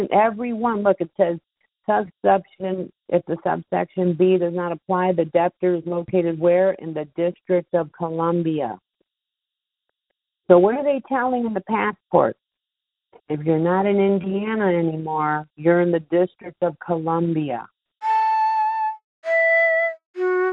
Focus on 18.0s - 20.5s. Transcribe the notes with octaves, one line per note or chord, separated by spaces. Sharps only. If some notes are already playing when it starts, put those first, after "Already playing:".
A5
E5
F#4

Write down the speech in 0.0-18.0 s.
in every one. Look, it says subsection, if the subsection B does not apply, the debtor is located where? In the District of Columbia. So what are they telling in the passport? If you're not in Indiana anymore, you're in the District of Columbia.